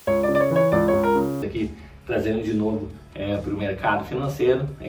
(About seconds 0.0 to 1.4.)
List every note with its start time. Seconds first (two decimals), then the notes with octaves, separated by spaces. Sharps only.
0.07 C#2 C#5
0.23 D5
0.29 C#3
0.35 D5
0.40 C#5
0.51 E3
0.56 C#5
0.72 C#2 D5
0.88 C#5
0.94 C#2
1.04 A#4
1.15 C#3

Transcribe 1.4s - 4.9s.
aqui, trazendo de novo é, para o mercado financeiro, é